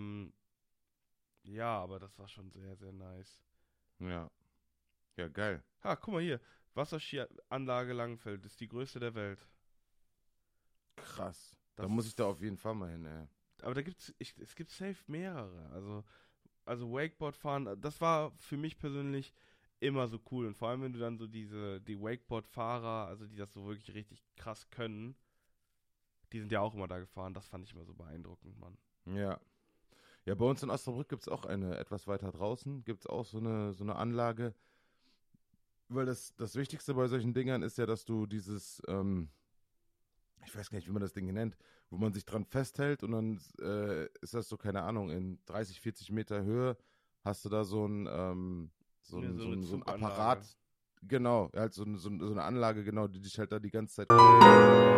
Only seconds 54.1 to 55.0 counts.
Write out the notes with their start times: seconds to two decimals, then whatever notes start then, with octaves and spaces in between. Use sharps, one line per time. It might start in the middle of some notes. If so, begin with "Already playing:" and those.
Already playing: A#2 D6
54.18 B5
54.41 G#3 B3 A#5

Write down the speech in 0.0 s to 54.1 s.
ähm, ja, aber das war schon sehr, sehr nice. Ja. Ja, geil. Ha, guck mal hier. Wasserskianlage Langenfeld ist die größte der Welt. Krass. Das da muss ich da auf jeden Fall mal hin, ey. Aber da gibt's, ich, es gibt safe mehrere. Also, also Wakeboard fahren, das war für mich persönlich immer so cool. Und vor allem, wenn du dann so diese, die Wakeboard-Fahrer, also die das so wirklich richtig krass können, die sind ja auch immer da gefahren. Das fand ich immer so beeindruckend, Mann. Ja. Ja, bei uns in Osnabrück gibt es auch eine, etwas weiter draußen, gibt es auch so eine, so eine Anlage. Weil das, das Wichtigste bei solchen Dingern ist ja, dass du dieses, ähm, ich weiß gar nicht, wie man das Ding nennt, wo man sich dran festhält und dann äh, ist das so, keine Ahnung, in 30, 40 Meter Höhe hast du da so ein, ähm, so, ein, so, ein, so ein Apparat, genau, halt so, so, so eine Anlage, genau, die dich halt da die ganze Zeit